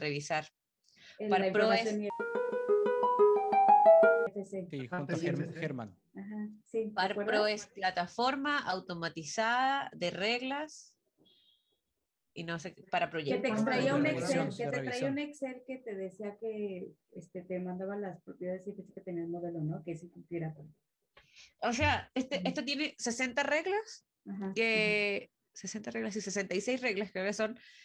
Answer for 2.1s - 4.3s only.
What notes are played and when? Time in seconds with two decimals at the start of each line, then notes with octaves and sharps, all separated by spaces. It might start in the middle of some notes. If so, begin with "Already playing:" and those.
Already playing: A#5
2.19 A#4
2.35 B4
2.52 B4
2.69 G#4
2.86 B4
3.03 B5
3.19 G#4
3.36 G5
3.52 G5
3.68 G#5
3.86 E5
4.03 A#4